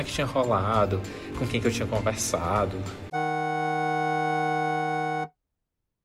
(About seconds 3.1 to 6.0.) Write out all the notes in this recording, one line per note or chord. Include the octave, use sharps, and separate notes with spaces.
D#3 F#5